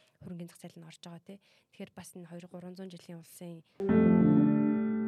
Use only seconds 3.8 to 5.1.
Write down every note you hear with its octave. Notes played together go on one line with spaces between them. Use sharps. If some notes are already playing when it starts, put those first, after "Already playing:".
Already playing: G3
F2 A3
F3
D3
D4